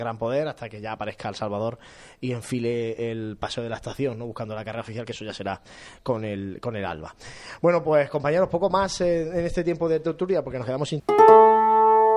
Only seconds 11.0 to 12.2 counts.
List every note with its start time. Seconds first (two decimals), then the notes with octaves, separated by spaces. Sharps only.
11.09 G#4
11.18 A4
11.28 A3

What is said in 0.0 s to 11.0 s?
Gran Poder hasta que ya aparezca El Salvador y enfile el paseo de la estación, ¿no? buscando la carrera oficial, que eso ya será con el, con el alba. Bueno, pues compañeros, poco más eh, en este tiempo de tertulia, porque nos quedamos sin